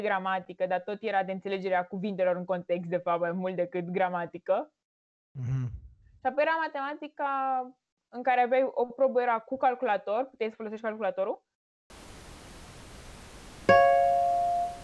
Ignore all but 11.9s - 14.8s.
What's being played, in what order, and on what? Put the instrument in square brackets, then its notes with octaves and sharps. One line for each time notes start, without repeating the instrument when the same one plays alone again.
[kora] C#5 [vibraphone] F5